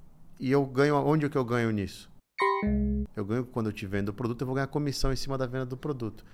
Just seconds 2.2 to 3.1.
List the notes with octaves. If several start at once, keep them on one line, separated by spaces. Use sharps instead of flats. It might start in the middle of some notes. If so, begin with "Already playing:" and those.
G4 B5 C6 A#6 C#7
C2 G#3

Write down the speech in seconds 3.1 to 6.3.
Eu ganho quando eu te vendo o produto, eu vou ganhar comissão em cima da venda do produto.